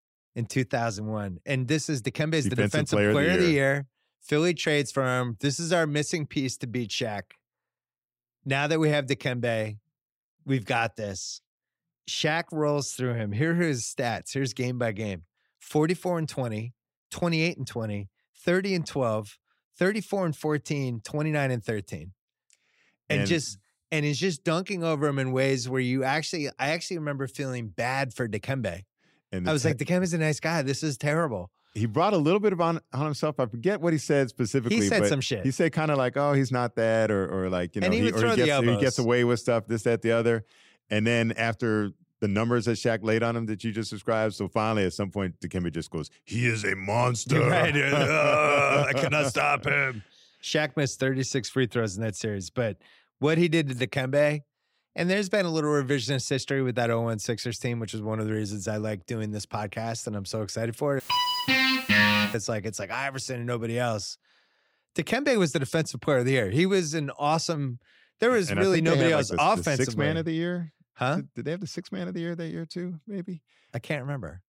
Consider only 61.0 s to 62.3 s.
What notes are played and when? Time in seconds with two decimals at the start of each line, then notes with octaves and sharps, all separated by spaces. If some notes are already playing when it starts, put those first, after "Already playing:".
61.10 B5
61.48 C4
61.90 G#2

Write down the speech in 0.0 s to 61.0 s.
in 2001, and this is Dikembe's the Defensive player player, of the of the year. Philly trades for him. This is our missing piece to beat Shaq. Now that we have Dikembe, we've got this. Shaq rolls through him. Here are his stats. Here's game by game 44 and 20, 28 and 20, 30 and 12, 34 and 14, 29 and 13. And, And- just and he's just dunking over him in ways where you actually I actually remember feeling bad for Dikembe. And I was te- like, Dikembe's a nice guy. This is terrible. He brought a little bit of on, on himself. I forget what he said specifically. He said some shit. He said kind of like, "Oh, he's not that," or or like you know, And he would or throw the gets, he gets away with stuff, this, that, the other. And then after the numbers that Shaq laid on him that you just described, so finally at some point, Dikembe just goes, "He is a monster." Right. Uh, I cannot stop him. Shaq missed 36 free throws in that series, but what he did to Dikembe, and there's been a little revisionist history with that 01 Sixers team, which is one of the reasons I like doing this podcast and I'm so excited for it.